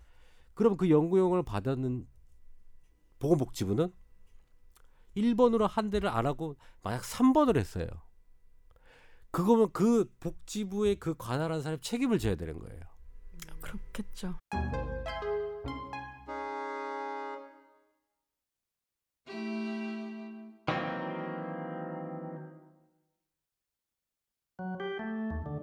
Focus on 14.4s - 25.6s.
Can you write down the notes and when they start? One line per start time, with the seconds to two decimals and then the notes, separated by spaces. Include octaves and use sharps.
14.52 D#2 B2 G3 G#5
14.71 G#1 D#3 C5
15.06 E5 G#5 C6 G6
15.22 G#4
15.64 C2 C#4 C6
15.93 G#5
16.27 C#4 D#4 G#4
19.27 A3 E4 G4
20.68 D#3 E3 F#3 A#3 C4
24.59 F#3
24.80 G4
24.99 A3
25.30 D#2
25.46 D3